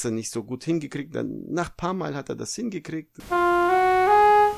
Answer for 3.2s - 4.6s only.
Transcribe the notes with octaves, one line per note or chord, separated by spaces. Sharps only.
F4
F#4
G#4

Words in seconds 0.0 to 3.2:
er nicht so gut hingekriegt. Dann nach paar Mal hat er das hingekriegt,